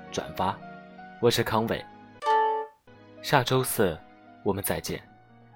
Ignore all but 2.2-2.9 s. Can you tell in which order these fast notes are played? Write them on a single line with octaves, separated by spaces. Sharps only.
D5 A4 C#4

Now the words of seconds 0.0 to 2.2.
转发，我是康伟，